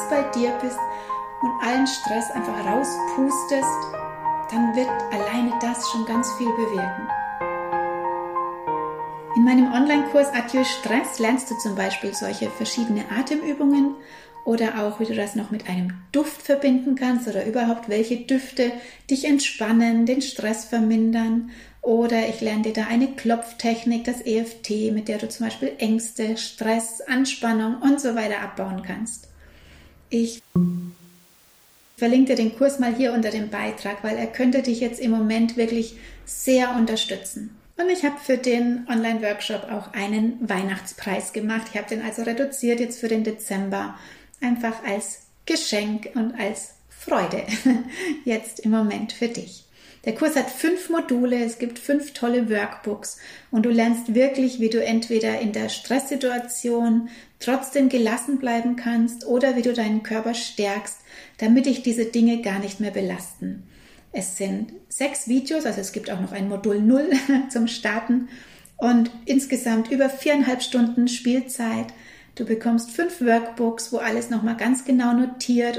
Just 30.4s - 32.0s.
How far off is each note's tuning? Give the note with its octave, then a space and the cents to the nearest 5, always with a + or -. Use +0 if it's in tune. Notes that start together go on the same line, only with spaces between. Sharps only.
F3 +15